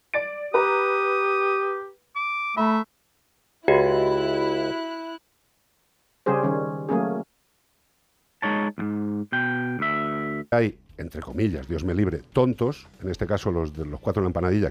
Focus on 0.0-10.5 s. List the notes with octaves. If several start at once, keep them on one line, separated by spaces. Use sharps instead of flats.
D5 A6 D7
G4 B4 A#5 D#6
D6
A3 E5 A#5 B5
C#2 E4 F#4 G4 F#6
C#3 G3 C#4 G4 G#4 C5
D#3 G3 C#4
F#3 A3 A#3 C#4 G#4
G#3 D#4 C#5 A5
B1 G#2
B2 G5
D2 E5